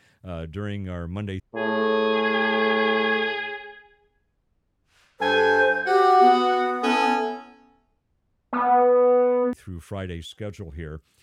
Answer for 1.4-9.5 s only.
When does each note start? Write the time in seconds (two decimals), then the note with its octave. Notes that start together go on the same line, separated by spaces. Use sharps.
1.55 A2 G#4
5.20 G2 A4 C5 G#5
5.86 F#4 G4 F#5
6.21 B3
6.83 C#4 E4 A4
8.53 B3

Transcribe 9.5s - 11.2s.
through Friday schedule here.